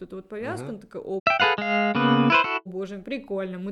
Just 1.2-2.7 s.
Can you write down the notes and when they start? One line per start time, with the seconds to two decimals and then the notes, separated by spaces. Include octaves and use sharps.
1.27 E5 G5
1.40 G#4 A4 B4 F5 F#5
1.58 G#3 F5
1.95 C#3 A#3 B3 B4
2.30 E4 B4 C5
2.44 E4 F#4 A4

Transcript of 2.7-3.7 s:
боже, прикольно, мы